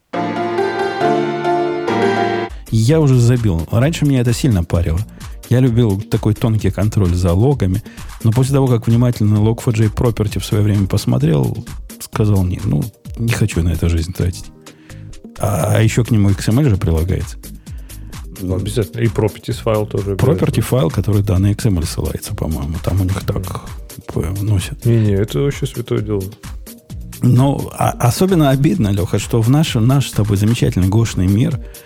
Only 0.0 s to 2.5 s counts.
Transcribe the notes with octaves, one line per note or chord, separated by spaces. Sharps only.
A2 F3 A#3 D4
F4
G4
G4
D3 A3 D4 F4
F4
A2 G3 A#3 A#4
G4
F4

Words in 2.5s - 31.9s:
Я уже забил. Раньше меня это сильно парило. Я любил такой тонкий контроль за логами, но после того, как внимательно Log4j Property в свое время посмотрел, сказал мне, ну, не хочу на это жизнь тратить. А, а еще к нему XML же прилагается. Ну, обязательно. И properties файл тоже. Property файл, который, да, на XML ссылается, по-моему. Там у них так носят. Не-не, это вообще святое дело. Но а, особенно обидно, Леха, что в наш, наш с тобой замечательный гошный мир